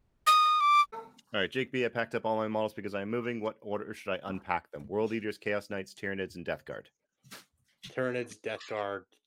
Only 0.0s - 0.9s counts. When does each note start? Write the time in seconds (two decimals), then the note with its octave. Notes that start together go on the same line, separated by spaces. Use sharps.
0.27 D#6
0.60 D6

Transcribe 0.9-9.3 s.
all right, Jake B. I packed up all my models because I'm moving. What order should I unpack them? World Eaters, Chaos Knights, Tyranids, and Death Guard. Tyranids, Death Guard,